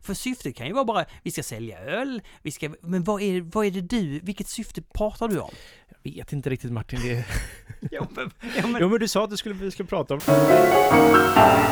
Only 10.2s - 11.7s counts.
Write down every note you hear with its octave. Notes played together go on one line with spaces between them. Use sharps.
D3 D#3 C#4 E4
A3 F4 F#4 C5 E5
G#4 C#5 F#5
F#1 D#3 A#3 C#7
F#4 E6 F6 G6
D#1 A#1 G2 G5 A5 F7